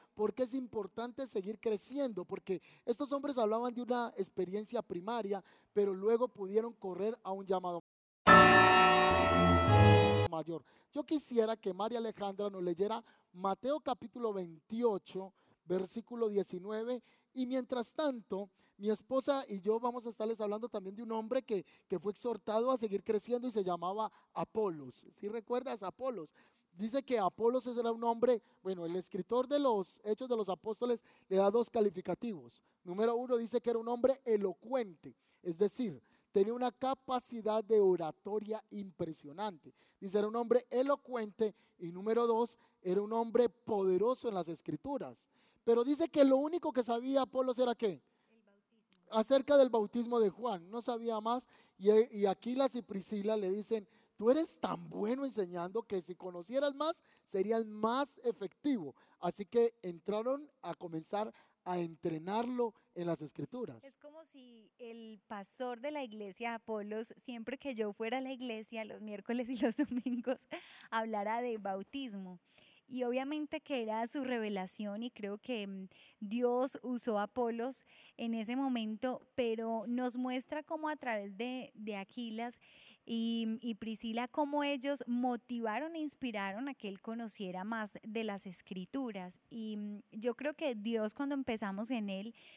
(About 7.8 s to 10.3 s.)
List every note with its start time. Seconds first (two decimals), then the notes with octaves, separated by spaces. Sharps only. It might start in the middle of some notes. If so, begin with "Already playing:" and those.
8.27 A#1 F#4 A#5 E6 A6
9.11 F2 E5
9.68 G#2 G#4 B4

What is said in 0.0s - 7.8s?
¿Por qué es importante seguir creciendo? Porque estos hombres hablaban de una experiencia primaria, pero luego pudieron correr a un llamado